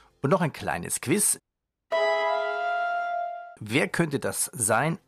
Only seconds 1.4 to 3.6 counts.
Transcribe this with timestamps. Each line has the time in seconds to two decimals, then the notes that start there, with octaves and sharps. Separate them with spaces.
1.92 G#4 E5 B5
2.29 F5